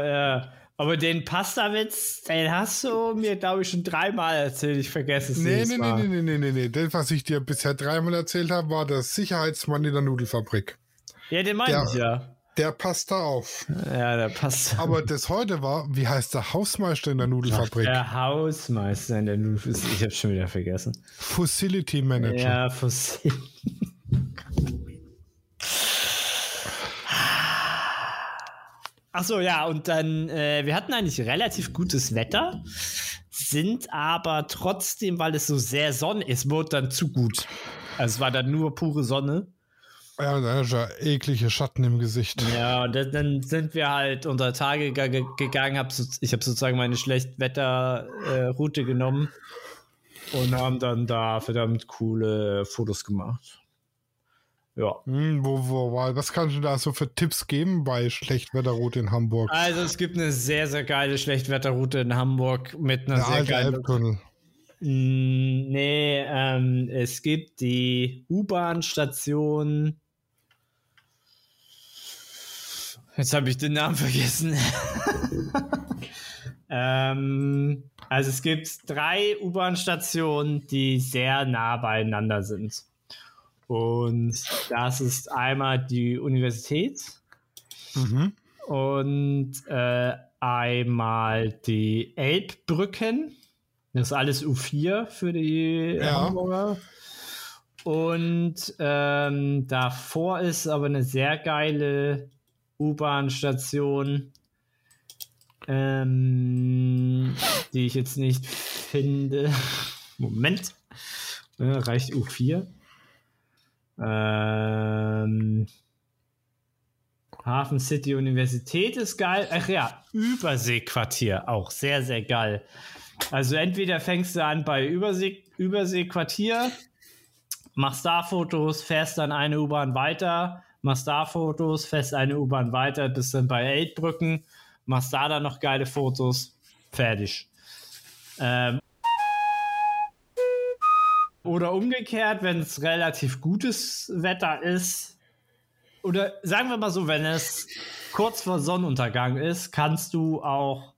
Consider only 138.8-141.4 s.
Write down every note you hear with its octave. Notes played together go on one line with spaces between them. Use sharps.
A#5
G#5
B4
D#6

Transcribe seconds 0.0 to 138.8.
ja. Aber den Pasta-Witz, den hast du mir, glaube ich, schon dreimal erzählt. Ich vergesse es nee, nee, nee, nee, nee, nee, nee, nee. Das, was ich dir bisher dreimal erzählt habe, war der Sicherheitsmann in der Nudelfabrik. Ja, den meine ich ja. Der passt da auf. Ja, der passt. Aber das heute war, wie heißt der Hausmeister in der Nudelfabrik? Ach, der Hausmeister in der Nudelfabrik. Ich habe schon wieder vergessen. Facility Manager. Ja, Facility. Ach so, ja, und dann, äh, wir hatten eigentlich relativ gutes Wetter, sind aber trotzdem, weil es so sehr sonnig ist, wurde dann zu gut. Also es war dann nur pure Sonne. Ja, da ist ja eklige Schatten im Gesicht. Ja, und dann sind wir halt unter Tage gegangen. Hab so, ich habe sozusagen meine Schlechtwetterroute äh, genommen und haben dann da verdammt coole Fotos gemacht. Ja. Hm, wo, wo, was kannst du da so für Tipps geben bei Schlechtwetterroute in Hamburg? Also es gibt eine sehr, sehr geile Schlechtwetterroute in Hamburg mit einer Der sehr geilen. Elbtunnel. Nee, ähm, es gibt die U-Bahn-Station. Jetzt habe ich den Namen vergessen. ähm, also es gibt drei U-Bahn-Stationen, die sehr nah beieinander sind. Und das ist einmal die Universität mhm. und äh, einmal die Elbbrücken. Das ist alles U4 für die ja. Hamburger. Und ähm, davor ist aber eine sehr geile U-Bahn-Station, ähm, die ich jetzt nicht finde. Moment. Ja, reicht U4. Ähm, Hafen City Universität ist geil. Ach ja, Überseequartier auch sehr, sehr geil. Also entweder fängst du an bei Übersee, Überseequartier, machst da Fotos, fährst dann eine U-Bahn weiter, machst da Fotos, fährst eine U-Bahn weiter, bist dann bei Elbbrücken, machst da dann noch geile Fotos, fertig. Ähm,